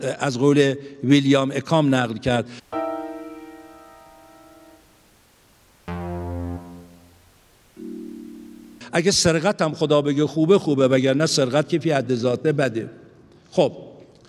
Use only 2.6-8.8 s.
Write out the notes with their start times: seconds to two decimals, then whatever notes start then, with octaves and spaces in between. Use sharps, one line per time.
2.72 D#4 E4 A#4 G5 E6
5.88 F2
7.77 G3 A#3 D4 E4 F#4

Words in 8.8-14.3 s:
اگه سرقت هم خدا بگه خوبه خوبه وگرنه سرقت که فی حد ذاته بده. خب